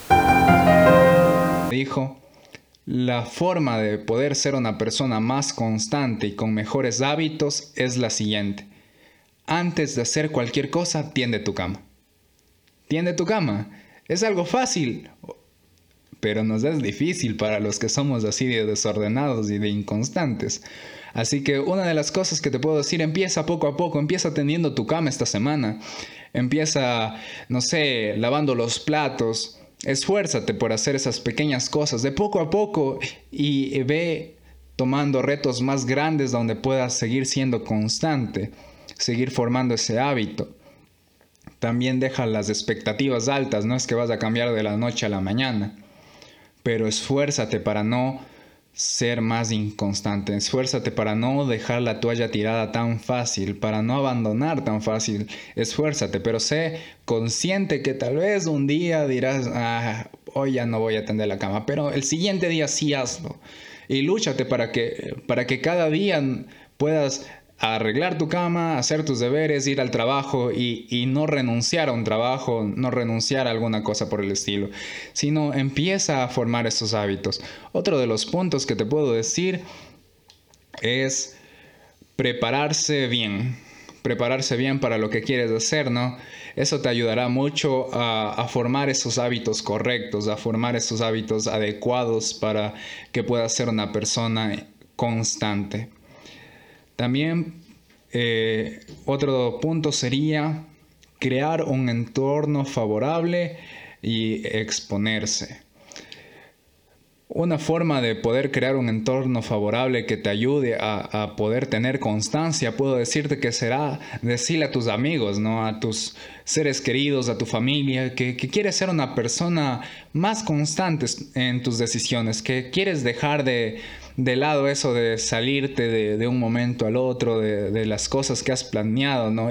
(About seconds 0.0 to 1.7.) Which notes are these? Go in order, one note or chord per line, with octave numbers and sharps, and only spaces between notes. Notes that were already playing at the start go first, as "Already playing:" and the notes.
F1 G5
G5
F2 F5
D#5
D#3 C5
F1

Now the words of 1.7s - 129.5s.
dijo, la forma de poder ser una persona más constante y con mejores hábitos es la siguiente. Antes de hacer cualquier cosa, tiende tu cama. Tiende tu cama. Es algo fácil, pero nos es difícil para los que somos así de desordenados y de inconstantes. Así que una de las cosas que te puedo decir, empieza poco a poco, empieza tendiendo tu cama esta semana, empieza, no sé, lavando los platos, esfuérzate por hacer esas pequeñas cosas de poco a poco y ve tomando retos más grandes donde puedas seguir siendo constante, seguir formando ese hábito. También deja las expectativas altas, no es que vas a cambiar de la noche a la mañana, pero esfuérzate para no ser más inconstante. Esfuérzate para no dejar la toalla tirada tan fácil, para no abandonar tan fácil. Esfuérzate, pero sé consciente que tal vez un día dirás, ah, hoy ya no voy a tender la cama, pero el siguiente día sí hazlo. Y lúchate para que, para que cada día puedas arreglar tu cama, hacer tus deberes, ir al trabajo y, no renunciar a un trabajo, no renunciar a alguna cosa por el estilo, sino empieza a formar esos hábitos. Otro de los puntos que te puedo decir es prepararse bien, prepararse bien para lo que quieres hacer, ¿no? Eso te ayudará mucho a, a, formar esos hábitos correctos, a formar esos hábitos adecuados para que puedas ser una persona constante. También eh, otro punto sería crear un entorno favorable y exponerse. Una forma de poder crear un entorno favorable que te ayude a, poder tener constancia, puedo decirte que será decirle a tus amigos, ¿no? a tus seres queridos, a tu familia, que, quieres ser una persona más constante en tus decisiones, que quieres dejar de, lado eso de salirte de, un momento al otro, de, de, las cosas que has planeado, ¿no?